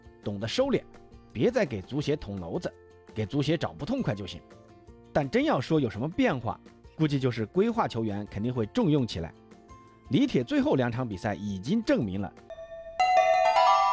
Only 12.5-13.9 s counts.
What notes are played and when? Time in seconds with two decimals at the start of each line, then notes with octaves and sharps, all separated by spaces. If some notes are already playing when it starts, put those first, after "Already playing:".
Already playing: E5
13.00 F#5
13.17 E5
13.34 F#5
13.45 F#5 A5
13.56 G5 B5
13.67 B5 D6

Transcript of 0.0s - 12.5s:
懂得收敛，别再给足协捅娄子，给足协找不痛快就行。但真要说有什么变化，估计就是规划球员肯定会重用起来。李铁最后两场比赛已经证明了